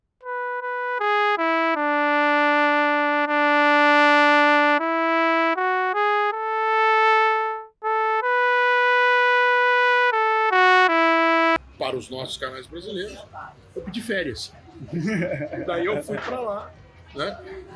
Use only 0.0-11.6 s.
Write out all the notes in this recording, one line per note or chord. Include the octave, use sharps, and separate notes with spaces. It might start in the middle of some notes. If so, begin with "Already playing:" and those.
B4
B4
G#4
E4
D4
D4
E4
F#4
G#4
A4
A4
B4
A4
F#4
E4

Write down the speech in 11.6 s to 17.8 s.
para os nossos canais brasileiros, eu pedi férias. daí eu fui para lá, né?